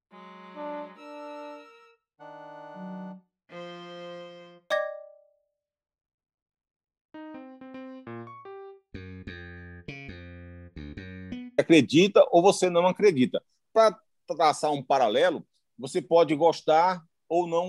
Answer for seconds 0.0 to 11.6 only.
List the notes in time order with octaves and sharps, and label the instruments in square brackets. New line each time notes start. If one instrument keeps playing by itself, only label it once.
[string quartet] F#3 G#3
[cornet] D4
[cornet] D4 [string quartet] A#4 E6
[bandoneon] D#3 D4 F#5
[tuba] F#3
[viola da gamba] F3 C5
[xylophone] D5 D#5 G5 D6 G#6 A#6
[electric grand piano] D#4
C4
C4
C4
A#2
C#6
G4
[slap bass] F#2
F2
C#3
F2
D2
F#2
B3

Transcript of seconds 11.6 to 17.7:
acredita ou você não acredita. Para traçar um paralelo, você pode gostar ou não